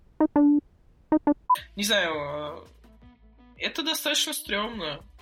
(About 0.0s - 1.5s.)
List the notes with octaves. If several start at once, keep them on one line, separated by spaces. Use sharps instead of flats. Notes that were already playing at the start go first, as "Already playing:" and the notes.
D#4
D4
D#4
D4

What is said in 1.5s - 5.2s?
не знаю, э, это достаточно стрёмно.